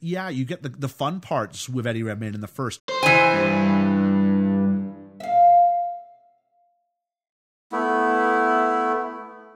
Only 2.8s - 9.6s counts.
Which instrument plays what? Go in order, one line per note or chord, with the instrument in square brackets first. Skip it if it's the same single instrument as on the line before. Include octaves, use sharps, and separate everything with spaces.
[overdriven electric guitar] C5
[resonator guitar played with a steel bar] E3 G#5
[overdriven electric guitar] G2
[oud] E5 F5
[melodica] A3 B3 E4